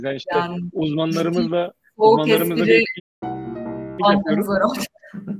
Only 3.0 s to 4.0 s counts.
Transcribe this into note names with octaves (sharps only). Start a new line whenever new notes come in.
C2 F#5
A#2
D#5
C2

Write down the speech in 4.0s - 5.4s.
yapıyoruz.